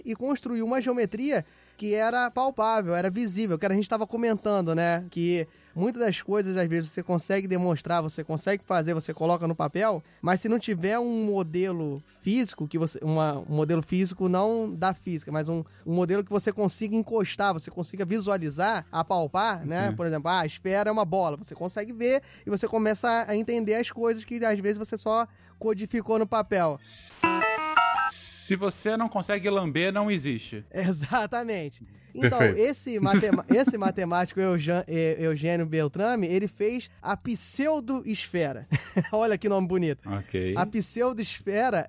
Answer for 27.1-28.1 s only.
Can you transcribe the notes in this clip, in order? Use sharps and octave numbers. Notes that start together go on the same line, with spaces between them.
F#3 E4
A4 E5
D#4
F5 F#5 A#5 E6 F6
G5 G#5 A#5 E6 G6